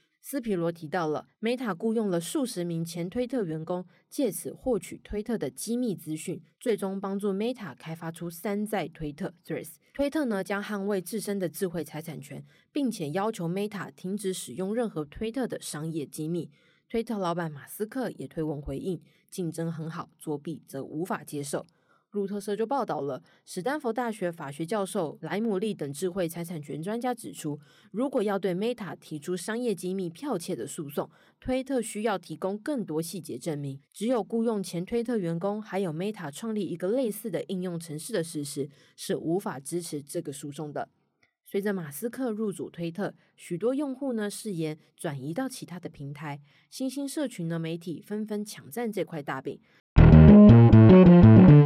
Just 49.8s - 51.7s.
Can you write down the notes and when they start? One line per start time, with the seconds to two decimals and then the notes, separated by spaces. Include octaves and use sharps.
49.98 D#1
50.12 D#2
50.28 G#3
50.49 A#2
50.73 A2
50.89 F#3
51.06 F3
51.23 A2
51.36 F#3
51.48 D3